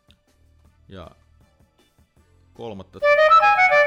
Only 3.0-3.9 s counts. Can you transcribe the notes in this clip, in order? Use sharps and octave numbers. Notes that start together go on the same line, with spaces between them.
D5
D#5
E6
G#5
F#5
D5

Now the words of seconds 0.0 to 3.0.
Ja kolmatta